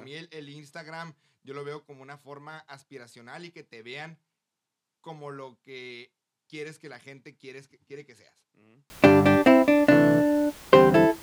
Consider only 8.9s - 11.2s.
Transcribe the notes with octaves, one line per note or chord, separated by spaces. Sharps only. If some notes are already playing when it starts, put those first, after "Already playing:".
G2 D3 G3 D4 G4
D4 G4
C4 E4
D4
D2 C3 E3 A3 D4
E2 D3 G3 C4 G4 C5
E4 A4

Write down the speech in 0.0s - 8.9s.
mí el, el Instagram yo lo veo como una forma aspiracional y que te vean como lo que quieres que la gente quieres que, quiere que seas.